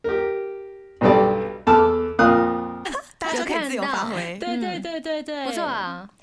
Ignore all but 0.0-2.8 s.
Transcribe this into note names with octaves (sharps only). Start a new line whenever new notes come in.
G4 A#4
B1 G2 G3 B3 A4 D5
E2 A4 A5 D6 E6 F6
F2 A#2 A#4 F5 D#6 F#6